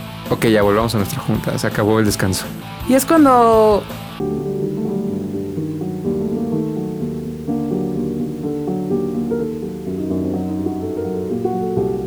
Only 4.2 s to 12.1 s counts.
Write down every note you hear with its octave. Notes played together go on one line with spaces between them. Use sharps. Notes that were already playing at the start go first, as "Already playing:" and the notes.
Already playing: D2 D3 F#3 F#4 G4
A3
D2
G3
D#3 G3
A3
F#3 G3
A3
G2
G2
D#3
F#3
D#2 G3
A3
D#2
A#3
D#3 A3
F#3
D#2
D#2
D3 A#3
F#3 G4
D#2
D#2
D3 A4
F#3
D#2 G4
D#2
A#4
D#3 A4
A4
F#3 G4
F#2
D#4
F#2 D4
C4
F#3 D#4
D#4
G2
F#4
G2 A4
A#4
F#3
A4
A#2 G4
F#4
F#3
A4
C2 G4